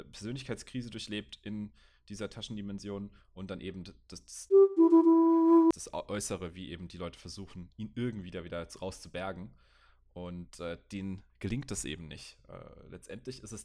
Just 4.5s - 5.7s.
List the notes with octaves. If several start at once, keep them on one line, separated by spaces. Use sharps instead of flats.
G4
E4
E4
E4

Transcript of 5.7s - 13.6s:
das Äußere, wie eben die Leute versuchen, ihn irgendwie da wieder rauszubergen. Und äh, denen gelingt das eben nicht. Äh, letztendlich ist es